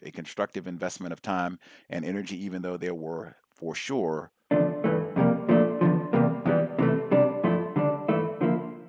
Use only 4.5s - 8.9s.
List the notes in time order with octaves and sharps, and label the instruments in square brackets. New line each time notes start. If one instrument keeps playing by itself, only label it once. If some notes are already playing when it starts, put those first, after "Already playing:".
[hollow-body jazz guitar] E2 D3 F3 A3 D4
G2 E3 A3
F2 C3 G3 A#3
A#2 F3 A3 D4
E2 D3 F3
E2 C3 G3 A#3
E2 E3 G3
C3 E3 A3
C3 G3 D4
G2 F3 A3 E4
D3 G3 D4
G2 E3 A3 E4
D3 F3 A#3 E4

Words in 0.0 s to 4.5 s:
a constructive investment of time and energy, even though there were for sure